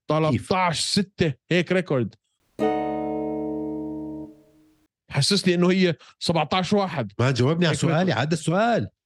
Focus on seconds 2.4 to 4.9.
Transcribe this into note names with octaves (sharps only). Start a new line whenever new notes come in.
D2 D#4 A4 F#5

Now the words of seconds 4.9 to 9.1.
حسسني إنه هي 17 واحد. ما جاوبني على سؤالي عاد السؤال.